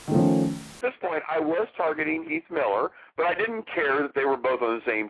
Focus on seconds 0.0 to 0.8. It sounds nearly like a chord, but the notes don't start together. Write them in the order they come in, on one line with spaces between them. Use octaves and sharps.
D#3 A3 F3 C#4